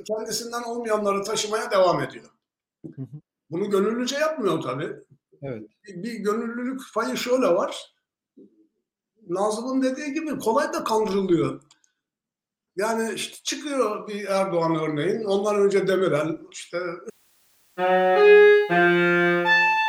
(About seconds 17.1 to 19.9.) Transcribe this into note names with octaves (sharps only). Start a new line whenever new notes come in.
F#3
G#4
F3
A5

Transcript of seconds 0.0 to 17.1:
kendisinden olmayanları taşımaya devam ediyor. Bunu gönüllüce yapmıyor tabii. Evet. Bir, gönüllülük payı şöyle var. Nazım'ın dediği gibi kolay da kandırılıyor. Yani işte çıkıyor bir Erdoğan örneğin. Ondan önce Demirel işte